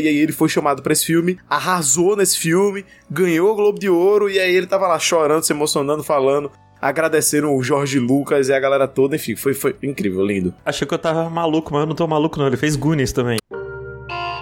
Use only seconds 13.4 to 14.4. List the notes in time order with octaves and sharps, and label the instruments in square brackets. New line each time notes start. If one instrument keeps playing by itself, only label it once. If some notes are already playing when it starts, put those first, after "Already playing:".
[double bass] C#2 B2 [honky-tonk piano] G3 A#4 F6
[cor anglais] F4 [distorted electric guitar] A5 B5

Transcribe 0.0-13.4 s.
E aí ele foi chamado pra esse filme, arrasou nesse filme, ganhou o Globo de Ouro. E aí ele tava lá chorando, se emocionando, falando agradeceram o Jorge Lucas e a galera toda, enfim, foi, foi incrível, lindo. Achei que eu tava maluco, mas eu não tô maluco não, ele fez Goonies também.